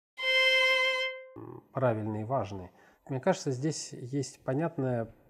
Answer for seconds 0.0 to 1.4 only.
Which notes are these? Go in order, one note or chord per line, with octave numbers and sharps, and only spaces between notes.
C5 C6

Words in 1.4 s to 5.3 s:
правильный и важный. Мне кажется, здесь есть понятная